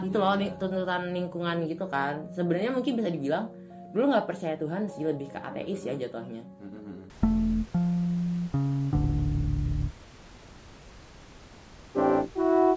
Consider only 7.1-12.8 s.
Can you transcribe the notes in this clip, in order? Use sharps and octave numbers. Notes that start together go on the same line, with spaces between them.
E1 A3
F3
C#3
D#1 A1 D3
A1 C4 D4 G4
E4 F#4